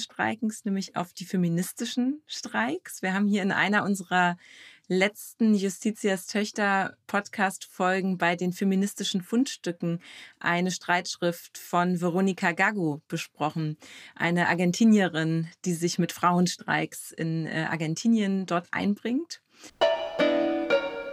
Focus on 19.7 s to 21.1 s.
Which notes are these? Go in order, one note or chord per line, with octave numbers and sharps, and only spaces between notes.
D5 E5 G#5 A#5 B5
B3 D4 E4 D#5
A#4 C#5 A#5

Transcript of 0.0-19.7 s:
Streikens, nämlich auf die feministischen Streiks. Wir haben hier in einer unserer letzten Justitias Töchter Podcast Folgen bei den feministischen Fundstücken eine Streitschrift von Veronika Gago besprochen, eine Argentinierin, die sich mit Frauenstreiks in äh, Argentinien dort einbringt.